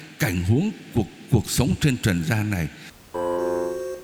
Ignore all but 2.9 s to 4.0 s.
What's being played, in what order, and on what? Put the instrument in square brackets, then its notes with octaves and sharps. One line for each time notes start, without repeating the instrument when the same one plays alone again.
[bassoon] F2 [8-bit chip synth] C5 B5
[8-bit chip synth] F#4 C5